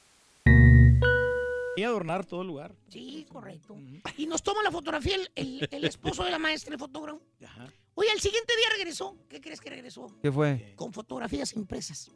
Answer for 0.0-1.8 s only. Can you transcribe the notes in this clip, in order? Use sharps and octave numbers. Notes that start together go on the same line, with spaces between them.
D2 B2 A#3 A#6 B6
B4 F#6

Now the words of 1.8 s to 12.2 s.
Y adornar todo el lugar. Sí, correcto. Y nos toma la fotografía el, el- el esposo de la maestra, el fotógrafo. Ajá. Oye, al siguiente día regresó. ¿Qué crees que regresó? ¿qué fue? Con fotografías impresas.